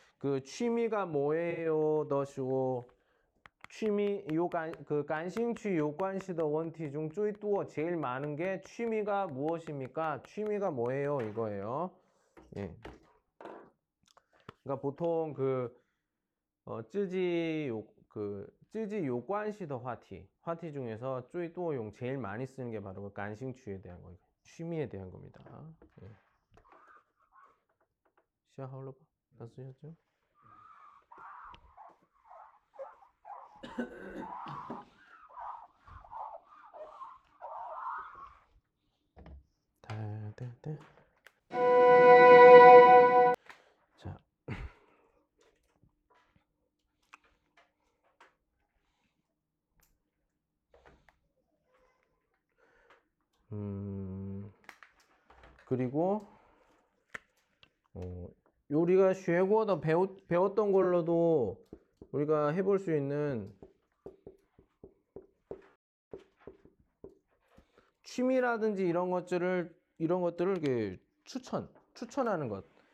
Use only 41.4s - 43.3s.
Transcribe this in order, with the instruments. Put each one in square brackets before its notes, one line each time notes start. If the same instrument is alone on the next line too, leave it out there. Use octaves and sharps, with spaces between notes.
[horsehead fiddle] B4 F#5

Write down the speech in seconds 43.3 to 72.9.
자. 음, 그리고, 어, 요리가 쉐고더 배웠, 배웠던 걸로도 우리가 해볼 수 있는 취미라든지 이런 것들을, 이런 것들을 추천, 추천하는 것.